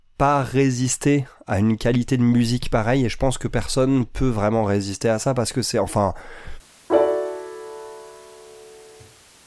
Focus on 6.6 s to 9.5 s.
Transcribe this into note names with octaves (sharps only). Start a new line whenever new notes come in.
E4 F#4 A4 D5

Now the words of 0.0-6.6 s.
pas résister à une qualité de musique pareille et je pense que personne peut vraiment résister à ça parce que c'est enfin